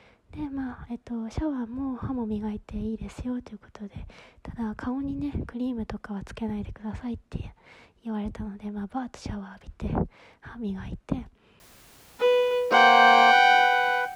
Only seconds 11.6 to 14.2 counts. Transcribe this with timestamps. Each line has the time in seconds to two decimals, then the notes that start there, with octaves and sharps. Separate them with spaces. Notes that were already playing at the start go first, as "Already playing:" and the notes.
12.19 B4
12.71 A#3 C5 F#5 G5
13.32 B4